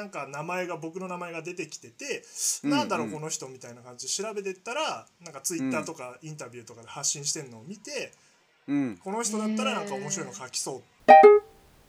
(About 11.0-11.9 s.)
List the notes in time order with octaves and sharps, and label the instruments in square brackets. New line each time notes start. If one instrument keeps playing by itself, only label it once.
[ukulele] D#5 G5
G#4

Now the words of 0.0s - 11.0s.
なんか名前が僕の名前が出てきてて、うん。なんだろううんこの人みたいな感じで調べてったらなんかツイッターとかインタビューとかで発信してるのを見て、うんこの人だったらなんか面白いの書きそう